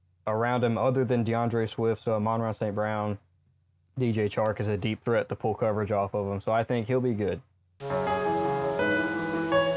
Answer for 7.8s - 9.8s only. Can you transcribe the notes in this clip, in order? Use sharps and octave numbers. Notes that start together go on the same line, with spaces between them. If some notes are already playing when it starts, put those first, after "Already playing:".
Already playing: C#3
F#2
F#2 G#4
E3
C#3
F#2
G#2 B4
E3
E3
E3
C#5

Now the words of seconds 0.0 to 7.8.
around him other than D'Andre Swift. So Amon St. Brown, DJ Chark is a deep threat to pull coverage off of him. So I think he'll be good.